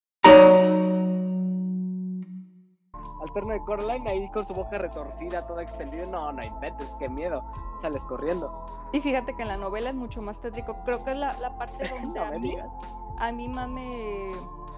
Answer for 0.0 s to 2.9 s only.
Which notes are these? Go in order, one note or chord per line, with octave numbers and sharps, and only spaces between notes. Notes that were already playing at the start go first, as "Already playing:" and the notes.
F#3 D#4 D5 A#5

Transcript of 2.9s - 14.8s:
alterno de Coraline ahí con su boca retorcida, toda expendida. No, no inventes, qué miedo. Sales corriendo. Y fíjate que en la novela es mucho más tétrico. Creo que es la, la parte donde No a mí digas. A mí más me,